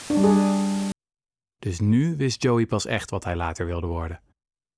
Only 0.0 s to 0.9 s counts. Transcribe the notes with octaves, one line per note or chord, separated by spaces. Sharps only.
D4
G3
G#4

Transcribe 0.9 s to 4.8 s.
Dus nu wist Joey pas echt wat hij later wilde worden.